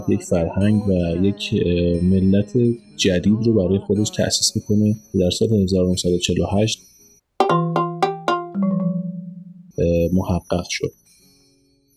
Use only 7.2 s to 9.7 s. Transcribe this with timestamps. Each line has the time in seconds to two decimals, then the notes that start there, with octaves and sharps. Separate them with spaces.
7.40 G4
7.49 E3 F4
7.76 F4
8.02 G4
8.28 F4
8.55 G3
8.63 F3
8.71 E3
8.80 F3